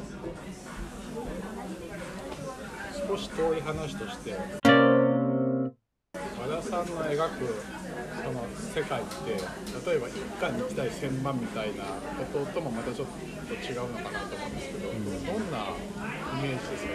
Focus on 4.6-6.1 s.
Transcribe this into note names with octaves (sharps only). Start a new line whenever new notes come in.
C3 A#3 C#4 D5